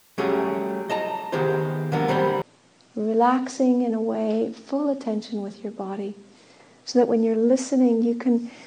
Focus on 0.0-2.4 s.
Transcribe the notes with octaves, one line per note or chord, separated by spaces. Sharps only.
F#3 G3 A3 C#4 G4 G#4
D#5 A5 A#5
D#3 B3 G4 G#4 C5
D3 F#3 G#3 A#3 B3 D4
F#3 G3 C5 D5 B5